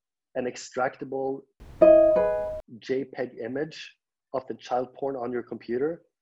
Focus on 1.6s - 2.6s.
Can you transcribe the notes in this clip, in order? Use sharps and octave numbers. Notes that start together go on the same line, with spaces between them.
E4 D#5
G#4 B4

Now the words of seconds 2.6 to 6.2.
JPEG image of the child porn on your computer,